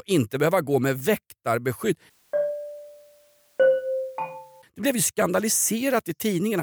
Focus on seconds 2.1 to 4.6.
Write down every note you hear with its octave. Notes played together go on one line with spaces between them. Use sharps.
D5
C5
A5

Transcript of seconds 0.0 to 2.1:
Inte behöva gå med väktarbeskydd.